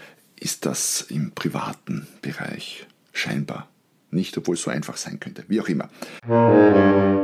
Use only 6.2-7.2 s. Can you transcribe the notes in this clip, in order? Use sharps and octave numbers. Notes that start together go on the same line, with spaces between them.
A#2
G#2
G2
G2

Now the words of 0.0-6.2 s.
ist das im privaten Bereich scheinbar nicht, obwohl es so einfach sein könnte. Wie auch immer.